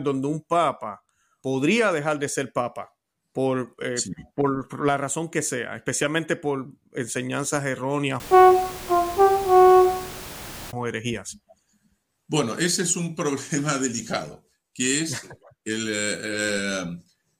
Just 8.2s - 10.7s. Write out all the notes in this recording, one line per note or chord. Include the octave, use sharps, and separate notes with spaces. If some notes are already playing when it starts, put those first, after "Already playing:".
F#4
F4
G4
F#4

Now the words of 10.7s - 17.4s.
o herejías? Bueno, ese es un problema delicado, que es el